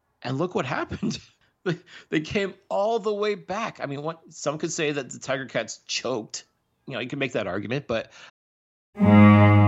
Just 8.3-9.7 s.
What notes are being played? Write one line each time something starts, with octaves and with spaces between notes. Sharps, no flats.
G#2 G#3